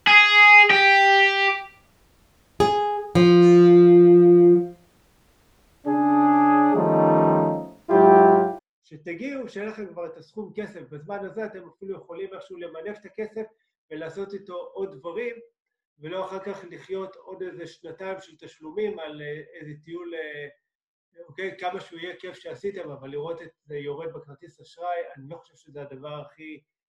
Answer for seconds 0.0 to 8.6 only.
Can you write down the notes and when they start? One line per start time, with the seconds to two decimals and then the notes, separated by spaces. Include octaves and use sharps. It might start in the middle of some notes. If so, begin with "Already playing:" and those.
0.07 G#4
0.70 G4
2.60 G#4
3.15 F3
5.87 C#3 D4 G#4
6.74 D#3 F3 G3 A3 C#4 D#4
7.90 G#2 F#3 E4 F4 G4